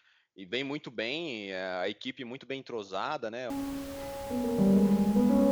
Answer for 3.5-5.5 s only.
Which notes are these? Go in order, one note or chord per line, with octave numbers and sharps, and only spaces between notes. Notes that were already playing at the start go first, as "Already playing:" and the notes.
Already playing: C#4
B3
A#3
G3
G#3
B3
C#4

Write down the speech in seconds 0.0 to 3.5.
e vem muito bem, é, a equipe muito bem entrosada, né?